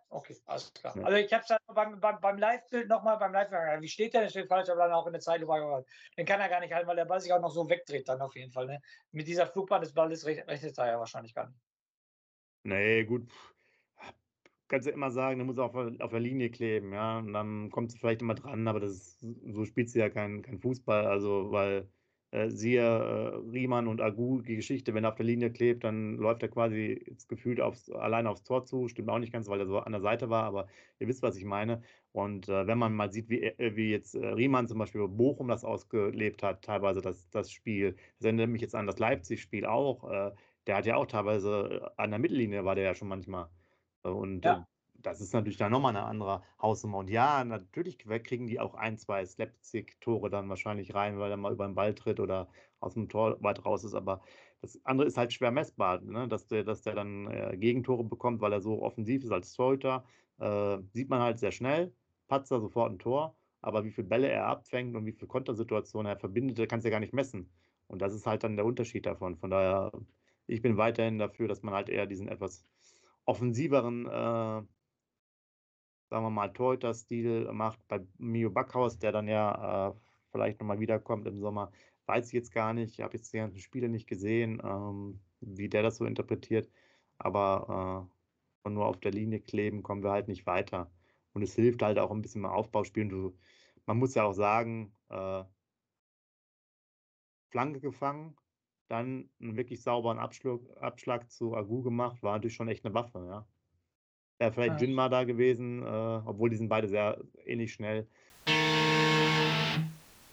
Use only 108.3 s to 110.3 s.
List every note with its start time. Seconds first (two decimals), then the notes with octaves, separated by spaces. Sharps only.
108.48 D#2 D#3 A3